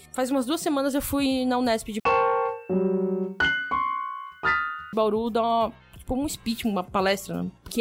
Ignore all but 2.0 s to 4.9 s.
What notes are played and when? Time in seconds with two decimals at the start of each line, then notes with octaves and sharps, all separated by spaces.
2.05 A#4 C5 G5 A5 C#6 E7
2.69 F#3 G3
3.40 F#6 C7 F#7
3.71 C6 C#6
4.43 D#6 F6 A6 B6